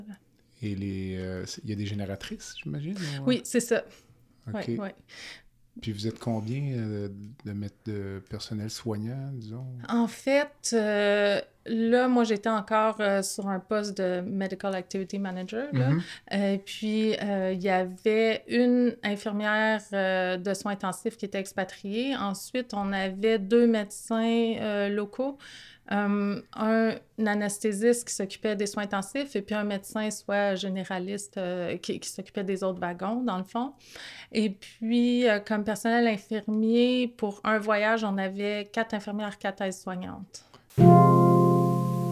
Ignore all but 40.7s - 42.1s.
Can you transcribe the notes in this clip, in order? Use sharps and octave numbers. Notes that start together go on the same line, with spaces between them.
C3 F3 G#3 F4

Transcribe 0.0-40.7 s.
là. Et les, il y a des génératrices, j'imagine? ou- Oui, c'est ça. OK. Ouais, ouais. Puis vous êtes combien euh, de, personnel soignant, disons? En fait, euh, là, moi, j'étais encore euh, sur un poste de Medical Activity Manager. Là. Mhm. Et puis, il y avait une infirmière de soins intensifs qui était expatriée. Ensuite, on avait deux médecins locaux. Euh, un anesthésiste qui s'occupait des soins intensifs et puis un médecin soit généraliste euh, qui, qui s'occupait des autres wagons, dans le fond. Et puis, euh, comme personnel infirmier, pour un voyage, on avait quatre infirmières, quatre aides-soignantes.